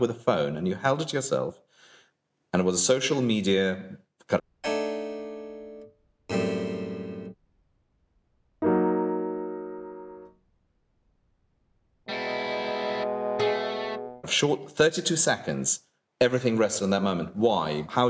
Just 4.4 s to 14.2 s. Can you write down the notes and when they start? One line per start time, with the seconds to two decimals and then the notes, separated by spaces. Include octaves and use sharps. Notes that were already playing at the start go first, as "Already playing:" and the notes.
4.64 A3 D4 D#4 C#5 F#5
6.30 F#2 A2 G3 C4
8.62 F#3 A#3 D#4
12.09 B2 G3 G#3 E4
13.40 A3 G#4